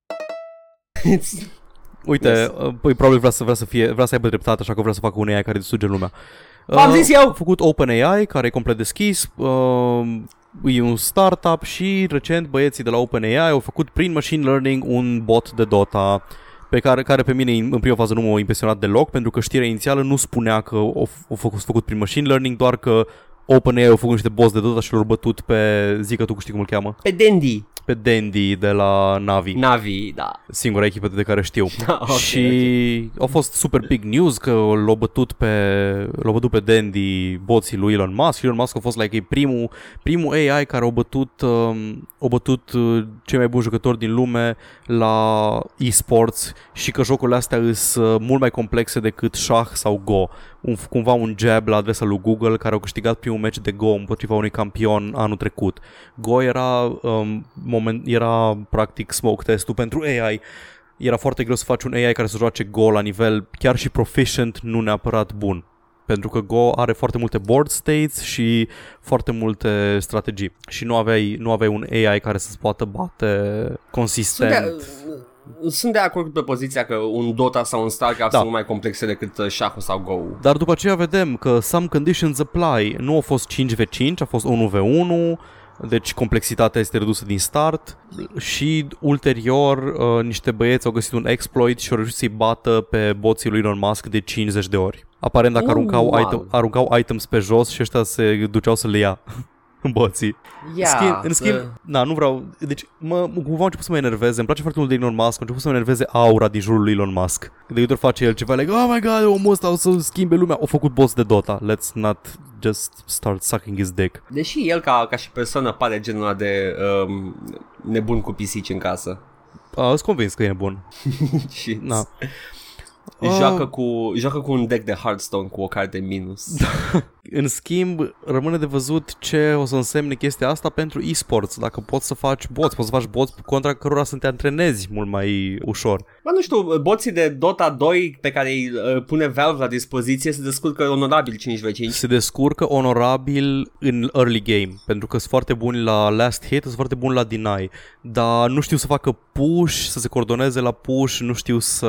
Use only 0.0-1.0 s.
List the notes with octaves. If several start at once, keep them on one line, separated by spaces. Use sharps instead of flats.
E5
D#5
E5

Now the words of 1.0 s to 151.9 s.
it's, Uite, Yes. yes. păi probabil vrea să, vrea să fie, vrea să aibă dreptate, așa că vrea să facă un AI care distruge lumea. V-am zis eu! A făcut OpenAI, care e complet deschis, uh, e un startup și recent băieții de la OpenAI au făcut prin machine learning un bot de Dota pe care, care pe mine în prima fază nu m-a impresionat deloc, pentru că știrea inițială nu spunea că au f- au făcut, făcut prin machine learning, doar că OpenAI au făcut niște boss de Dota și l-au bătut pe, zi că tu știi cum îl cheamă, pe Dandy. Pe Dandy de la Navi Navi, da. singura echipă de care știu. Ok, și a fost super big news că l-au bătut pe, l-au bătut pe Dandy boții lui Elon Musk. Elon Musk a fost like, e primul, primul AI care a bătut, um, a bătut uh, cei mai buni jucători din lume la esports și că jocurile astea sunt uh, mult mai complexe decât șah sau Go. Un, cumva un jab la adresa lui Google care au câștigat primul meci de Go împotriva unui campion anul trecut. Go era, um, moment, era practic smoke testul pentru AI era foarte greu să faci un AI care să joace Go la nivel chiar și proficient, nu neapărat bun. Pentru că Go are foarte multe board states și foarte multe strategii. Și nu aveai, nu aveai un AI care să-ți poată bate Sunt consistent. de, sunt de acord pe poziția că un Dota sau un StarCraft Da. sunt mult mai complexe decât uh, șahul sau Go. Dar după aceea vedem că some conditions apply. Nu a fost 5v5, a fost 1v1, deci complexitatea este redusă din start și ulterior uh, niște băieți au găsit un exploit și au reușit să-i bată pe boții lui Elon Musk de 50 de ori. Aparent dacă Oh, aruncau, wow. item, aruncau items pe jos și ăștia se duceau să le ia. Boții. Yeah, schimb, în schimb, uh, na, nu vreau, deci mă, cumva au început să mă enerveze, îmi place foarte mult de Elon Musk, a început să mă enerveze aura din jurul lui Elon Musk. De câte ori face el ceva, like, oh my god, omul ăsta o să schimbe lumea, au făcut boss de Dota, let's not just start sucking his dick. Deși el ca, ca și persoană pare genul ăla de um, nebun cu pisici în casă. Uh, sunt convins că e bun. și Na. Oh. Joacă, cu, joacă cu un deck de Hearthstone cu o carte minus. În schimb, rămâne de văzut ce o să însemne chestia asta pentru e-sports. Dacă poți să faci bots, poți să faci bots contra cărora să te antrenezi mult mai ușor. Bă, nu știu, boții de Dota 2 pe care îi uh, pune Valve la dispoziție se descurcă onorabil 5v5. Se descurcă onorabil în early game, pentru că sunt foarte buni la last hit, sunt foarte buni la deny, dar nu știu să facă push, să se coordoneze la push, nu știu să...